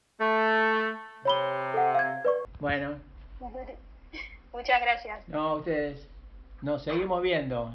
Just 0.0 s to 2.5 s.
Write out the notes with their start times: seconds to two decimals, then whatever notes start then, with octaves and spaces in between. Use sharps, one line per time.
0.21 A3
1.25 C3 C#5 B5 G7
1.74 A4 F#5
1.95 F5 G#6
2.25 B4 D5 C#6